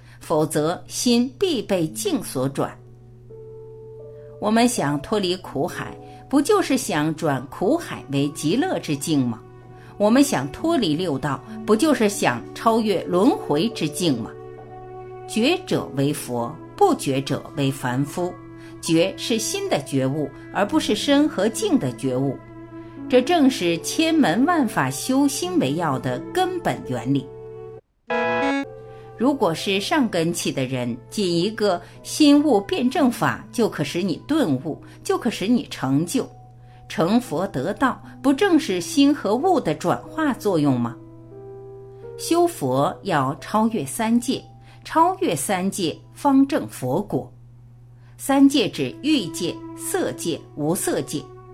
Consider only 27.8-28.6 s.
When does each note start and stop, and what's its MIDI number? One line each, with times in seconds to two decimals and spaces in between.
28.10 28.23 58
28.10 28.50 71
28.10 28.50 76
28.10 28.50 80
28.25 28.39 46
28.42 28.61 61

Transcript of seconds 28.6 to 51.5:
如果是上根器的人，仅一个心悟辩证法就可使你顿悟，就可使你成就。成佛得道，不正是心和物的转化作用吗？修佛要超越三界，超越三界方正佛果。三界指欲界、色界、无色界。